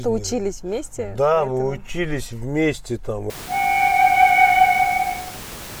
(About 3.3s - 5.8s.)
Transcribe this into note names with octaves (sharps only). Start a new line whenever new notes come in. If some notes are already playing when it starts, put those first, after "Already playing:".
F#5 G5